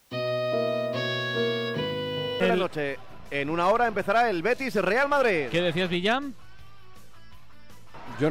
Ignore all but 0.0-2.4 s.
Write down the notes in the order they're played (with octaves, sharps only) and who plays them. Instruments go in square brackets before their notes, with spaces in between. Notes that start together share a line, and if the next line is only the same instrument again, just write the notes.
[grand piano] B2 [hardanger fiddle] D#5
[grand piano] A#3 E4 A#4
[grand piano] B2 [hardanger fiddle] C#5
[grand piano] A#3 E4 A#4
[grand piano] G#1 [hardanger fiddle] B4
[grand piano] D#3